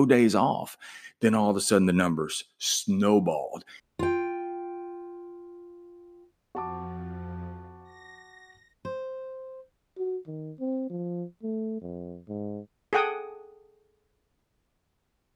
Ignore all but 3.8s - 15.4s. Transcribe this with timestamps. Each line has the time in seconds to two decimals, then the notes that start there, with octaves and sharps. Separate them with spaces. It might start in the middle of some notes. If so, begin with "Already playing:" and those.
3.99 F4 G5
6.55 F2 F3 F#4 A5 D6
7.83 A#6
8.85 C5
9.97 F#4
10.27 D#3
10.60 C4
10.90 F3
11.43 A3
11.81 F2
12.29 G#2
12.93 G#4 A4 F#5 G5 D#6